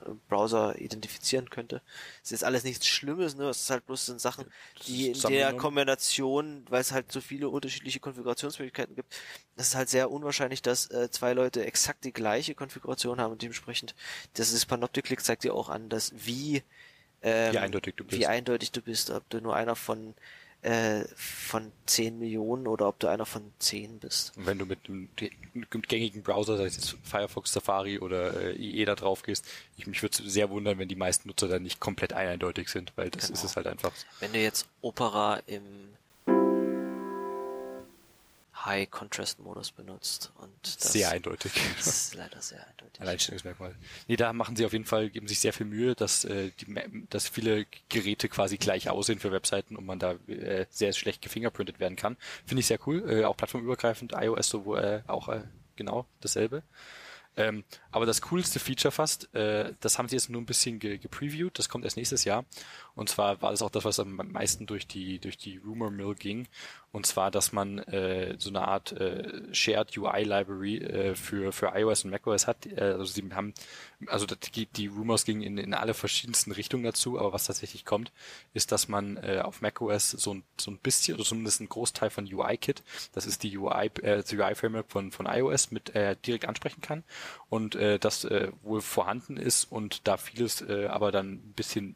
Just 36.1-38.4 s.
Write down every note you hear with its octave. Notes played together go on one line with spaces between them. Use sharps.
G3 C4 E4 F4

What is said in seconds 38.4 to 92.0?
High Contrast Modus benutzt und das sehr eindeutig. Das ist leider sehr eindeutig. Alleinstellungsmerkmal. Nee, da machen sie auf jeden Fall, geben sich sehr viel Mühe, dass, äh, die, dass viele Geräte quasi gleich aussehen für Webseiten und man da äh, sehr schlecht gefingerprintet werden kann. Finde ich sehr cool, äh, auch plattformübergreifend, iOS so, äh, auch äh, genau dasselbe. Ähm, aber das coolste Feature fast, äh, das haben sie jetzt nur ein bisschen ge gepreviewt, das kommt erst nächstes Jahr. Und zwar war das auch das, was am meisten durch die, durch die Rumor Mill ging. Und zwar, dass man äh, so eine Art äh, Shared UI Library äh, für, für iOS und macOS hat. Äh, also sie haben, also die, die Rumors gingen in, in alle verschiedensten Richtungen dazu, aber was tatsächlich kommt, ist, dass man äh, auf macOS so ein, so ein bisschen, oder zumindest ein Großteil von UI-Kit, das ist die UI, äh, das UI-Framework von, von iOS, mit äh, direkt ansprechen kann und äh, das äh, wohl vorhanden ist und da vieles äh, aber dann ein bisschen